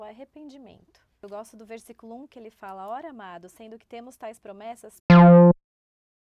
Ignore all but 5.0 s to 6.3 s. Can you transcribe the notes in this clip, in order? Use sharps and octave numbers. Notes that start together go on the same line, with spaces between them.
F3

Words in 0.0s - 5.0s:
arrependimento. Eu gosto do versículo 1 que ele fala, Ora, amado, sendo que temos tais promessas,